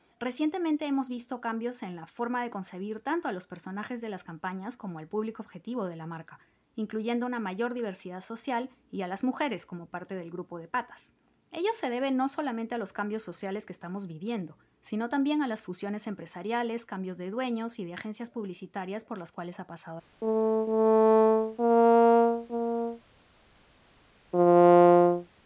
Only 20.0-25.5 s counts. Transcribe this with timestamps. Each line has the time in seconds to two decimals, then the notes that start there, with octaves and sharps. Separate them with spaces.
20.22 A3
20.68 A3
21.60 A#3
22.51 A#3
24.35 F3